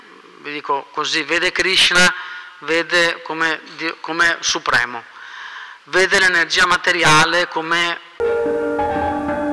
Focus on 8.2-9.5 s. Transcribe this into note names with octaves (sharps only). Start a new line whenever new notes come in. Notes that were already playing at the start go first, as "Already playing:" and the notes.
Already playing: G#4 A#4
D5
D4
D5
D5 G#5
G5
D4
G#5
D4
D4